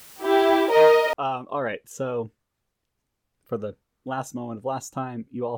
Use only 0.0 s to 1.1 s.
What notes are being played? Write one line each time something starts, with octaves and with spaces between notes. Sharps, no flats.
E4 G4
A#4 D#5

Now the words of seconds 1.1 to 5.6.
Um, all right. So, for the last moment of last time, you all